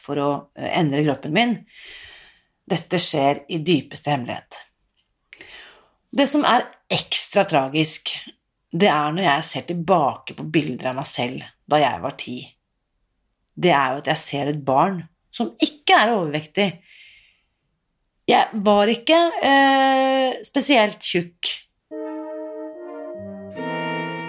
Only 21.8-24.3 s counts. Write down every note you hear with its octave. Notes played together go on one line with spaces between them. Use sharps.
D#4 A4 D#5
D4 F4 A#4
G2 G3
E3 B3 C4 A4 A#4